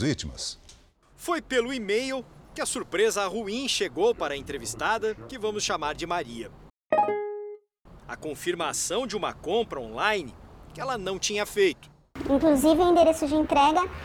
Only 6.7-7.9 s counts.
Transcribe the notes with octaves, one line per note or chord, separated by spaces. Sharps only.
D#5
G#5
D#5
G#4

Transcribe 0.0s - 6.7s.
vítimas. Foi pelo e-mail que a surpresa ruim chegou para a entrevistada, que vamos chamar de Maria.